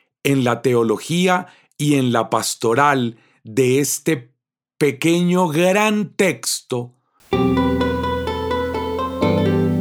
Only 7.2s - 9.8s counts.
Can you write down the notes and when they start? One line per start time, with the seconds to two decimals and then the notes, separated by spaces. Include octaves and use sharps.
7.33 E2 B2 F#3 C4 G4
7.57 B4
7.81 B4
8.03 B4
8.27 A4
8.51 B4
8.74 A4
8.99 C5
9.21 G2 E3 B3 D4 A4
9.38 A4
9.46 G4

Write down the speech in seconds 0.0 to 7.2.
en la teología y en la pastoral de este pequeño gran texto